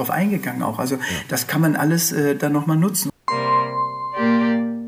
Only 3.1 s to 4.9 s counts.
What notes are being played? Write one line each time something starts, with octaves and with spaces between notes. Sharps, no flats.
C3 G3 A#3 C6
A#2 A#3 G4 D5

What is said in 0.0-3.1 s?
drauf eingegangen auch. Also das kann man alles äh, dann nochmal nutzen.